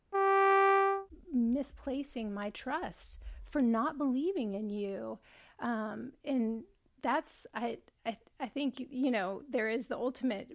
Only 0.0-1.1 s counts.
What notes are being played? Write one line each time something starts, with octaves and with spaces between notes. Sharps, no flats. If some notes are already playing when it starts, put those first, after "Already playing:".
G4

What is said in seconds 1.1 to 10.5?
misplacing my trust, for not believing in you, um, and that's I, I I think you know there is the ultimate